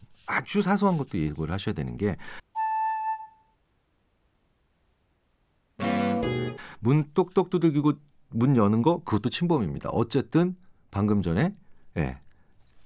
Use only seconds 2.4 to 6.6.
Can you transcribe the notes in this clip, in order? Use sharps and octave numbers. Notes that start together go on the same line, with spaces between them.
A5
G2 E3 G3 A#3 C4 C#5
D#2 G#2 B2 G#4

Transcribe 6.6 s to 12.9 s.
문 똑똑 두들기고 문 여는 거 그것도 침범입니다. 어쨌든 방금 전에 예.